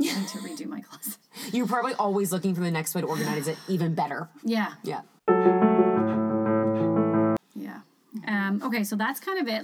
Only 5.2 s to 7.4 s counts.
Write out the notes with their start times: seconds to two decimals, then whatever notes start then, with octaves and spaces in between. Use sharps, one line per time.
5.28 F#3 A4
5.46 F#3
5.62 A3
5.78 F#3
5.96 A2
6.13 A2
6.30 A2
6.46 A2
6.63 A2
6.80 E3
6.96 A3
7.13 A2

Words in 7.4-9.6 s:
Yeah. Um, okay, so that's kind of it.